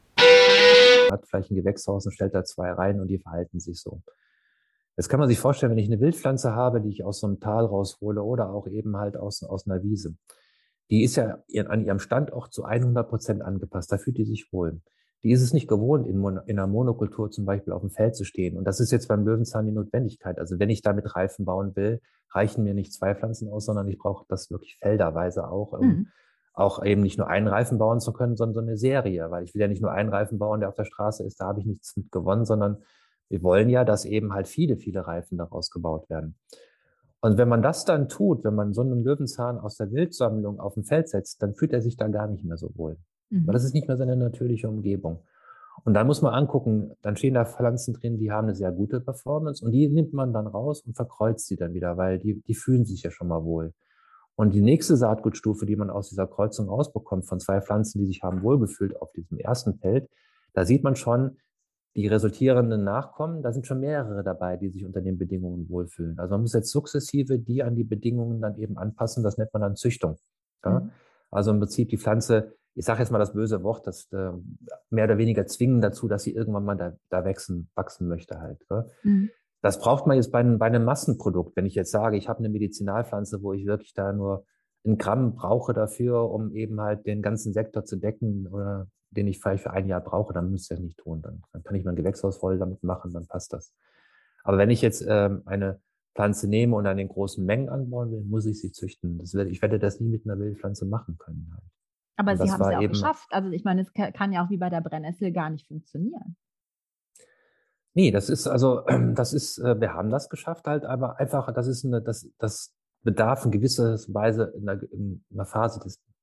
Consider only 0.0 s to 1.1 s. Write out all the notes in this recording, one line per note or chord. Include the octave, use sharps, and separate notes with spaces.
G3 B4
G3
G#3 B4
G#3
B3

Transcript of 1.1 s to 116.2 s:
hat vielleicht ein Gewächshaus und stellt da zwei rein und die verhalten sich so. Jetzt kann man sich vorstellen, wenn ich eine Wildpflanze habe, die ich aus so einem Tal raushole oder auch eben halt aus, aus einer Wiese, die ist ja an ihrem Standort zu 100 Prozent angepasst. Da fühlt die sich wohl die ist es nicht gewohnt, in, Mon in einer Monokultur zum Beispiel auf dem Feld zu stehen. Und das ist jetzt beim Löwenzahn die Notwendigkeit. Also wenn ich damit Reifen bauen will, reichen mir nicht zwei Pflanzen aus, sondern ich brauche das wirklich felderweise auch, um mhm. auch eben nicht nur einen Reifen bauen zu können, sondern so eine Serie. Weil ich will ja nicht nur einen Reifen bauen, der auf der Straße ist, da habe ich nichts mit gewonnen, sondern wir wollen ja, dass eben halt viele, viele Reifen daraus gebaut werden. Und wenn man das dann tut, wenn man so einen Löwenzahn aus der Wildsammlung auf dem Feld setzt, dann fühlt er sich da gar nicht mehr so wohl. Mhm. Weil das ist nicht mehr seine natürliche Umgebung. Und dann muss man angucken, dann stehen da Pflanzen drin, die haben eine sehr gute Performance und die nimmt man dann raus und verkreuzt sie dann wieder, weil die, die fühlen sich ja schon mal wohl. Und die nächste Saatgutstufe, die man aus dieser Kreuzung rausbekommt, von zwei Pflanzen, die sich haben wohlgefühlt auf diesem ersten Feld, da sieht man schon, die resultierenden Nachkommen, da sind schon mehrere dabei, die sich unter den Bedingungen wohlfühlen. Also man muss jetzt sukzessive die an die Bedingungen dann eben anpassen. Das nennt man dann Züchtung. Ja? Mhm. Also im Prinzip die Pflanze, ich sage jetzt mal das böse Wort, das äh, mehr oder weniger zwingen dazu, dass sie irgendwann mal da, da wachsen, wachsen möchte halt. Mhm. Das braucht man jetzt bei einem, bei einem Massenprodukt. Wenn ich jetzt sage, ich habe eine Medizinalpflanze, wo ich wirklich da nur ein Gramm brauche dafür, um eben halt den ganzen Sektor zu decken oder den ich vielleicht für ein Jahr brauche, dann müsste ich das nicht tun. Dann, dann kann ich mein Gewächshaus voll damit machen, dann passt das. Aber wenn ich jetzt ähm, eine Pflanze nehme und an den großen Mengen anbauen will, muss ich sie züchten. Das wird, ich werde das nie mit einer Wildpflanze machen können. Halt. Aber und Sie haben es ja auch geschafft. Also ich meine, es kann ja auch wie bei der Brennnessel gar nicht funktionieren. Nee, das ist also, das ist, äh, wir haben das geschafft halt, aber einfach, das ist eine, das, das bedarf in gewisser Weise in einer, in einer Phase des